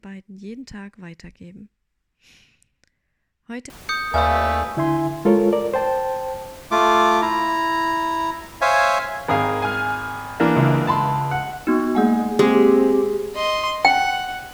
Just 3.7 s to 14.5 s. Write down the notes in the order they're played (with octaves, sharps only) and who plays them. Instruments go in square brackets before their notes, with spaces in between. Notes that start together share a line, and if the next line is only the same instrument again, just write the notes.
[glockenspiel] D#6 G6 C#7
[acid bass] D#2 [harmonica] A3 B4 [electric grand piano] D5 E5 F5 [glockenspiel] G#5 D#6
[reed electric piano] D3 E4 E5 G#5 C6
G#3 F4 A4 A#4 C#5
A#4 D5
C5 G5 A5
[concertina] A3 F4 D6
E4 A#5
C5 C#5 E5 F5 G#5
[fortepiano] G#1 G#4 F5 [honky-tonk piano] A#4
[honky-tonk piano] G#5 F6
[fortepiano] E3 A#3 D4
[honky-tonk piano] C#2 E5
[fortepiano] A5 B5 C6
F#5
[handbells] B3 D#4 [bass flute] F#4
[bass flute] G#3 [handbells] A#3 F#5 G#5
[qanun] G#3 [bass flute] C4 [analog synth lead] G4
[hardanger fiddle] D#5 C6
[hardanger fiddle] F#5 [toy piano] G5